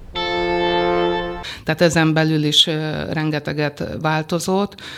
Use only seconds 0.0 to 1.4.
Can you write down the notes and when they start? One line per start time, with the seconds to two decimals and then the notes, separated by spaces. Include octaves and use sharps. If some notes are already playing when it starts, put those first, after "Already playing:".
0.16 F3 A4